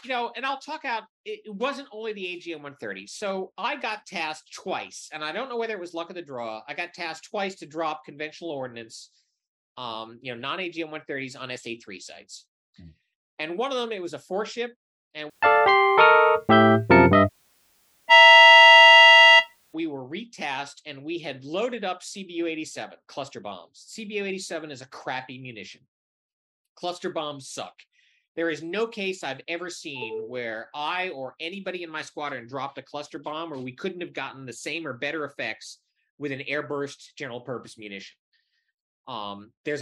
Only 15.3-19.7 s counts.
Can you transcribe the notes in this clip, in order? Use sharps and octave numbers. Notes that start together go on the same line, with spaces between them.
A4 D5 F5 A5
G4 C6 C7
A4 A#4 D#5 C#6 D#6 F6
A2 G4 E5 G6
F#2 C3 F3 A#4 A5 C#7
G2 D#5 E5
E5 A#5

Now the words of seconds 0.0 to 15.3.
you know, and I'll talk out. It it wasn't only the AGM 130. So I got tasked twice, and I don't know whether it was luck of the draw. I got tasked twice to drop conventional ordnance, um, you know, non AGM 130s on SA3 sites. Hmm. And one of them, it was a four ship, and